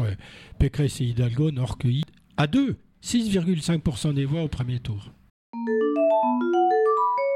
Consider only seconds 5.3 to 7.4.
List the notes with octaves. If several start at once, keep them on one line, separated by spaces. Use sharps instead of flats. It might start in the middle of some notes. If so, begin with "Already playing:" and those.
A#3
A4
D4
E5
A5
B3
F4
F#5
A4
D6
B5
C#5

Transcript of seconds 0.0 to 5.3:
Euh, Pécresse et Hidalgo n'ont recueilli à deux 6,5% des voix au premier tour.